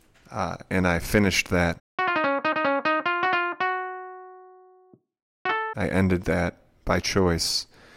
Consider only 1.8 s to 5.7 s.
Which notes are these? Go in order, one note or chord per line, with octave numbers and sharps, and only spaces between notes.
F#4
F4
D#4
C#4
D#4
D#4
C#4
D#4
F4
F#4
F4
F#4
F#4
A4